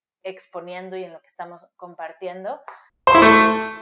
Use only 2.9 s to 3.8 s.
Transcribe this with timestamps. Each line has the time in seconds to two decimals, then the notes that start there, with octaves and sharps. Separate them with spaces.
3.07 C5
3.15 E4
3.22 A3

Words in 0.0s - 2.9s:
exponiendo y en lo que estamos compartiendo.